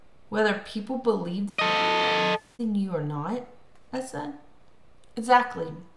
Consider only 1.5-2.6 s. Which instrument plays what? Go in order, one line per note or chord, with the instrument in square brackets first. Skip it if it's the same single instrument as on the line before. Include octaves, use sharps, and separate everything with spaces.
[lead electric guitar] A4 D#5